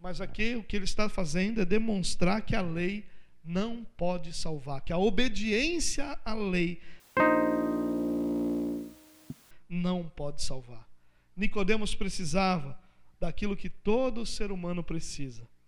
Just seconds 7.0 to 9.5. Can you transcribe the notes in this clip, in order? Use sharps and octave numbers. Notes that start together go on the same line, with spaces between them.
A#1 D#4 C5